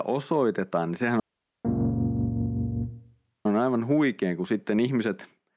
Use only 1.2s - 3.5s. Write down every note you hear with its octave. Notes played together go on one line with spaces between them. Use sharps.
C#2 F#2 A#2 A#3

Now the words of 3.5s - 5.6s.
on aivan huikea, kun sitten ihmiset